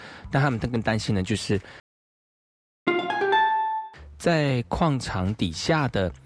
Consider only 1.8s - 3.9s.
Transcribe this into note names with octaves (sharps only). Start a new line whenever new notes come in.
F4
F5
G#5
G4
A5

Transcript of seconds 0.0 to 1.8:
但他们更担心的就是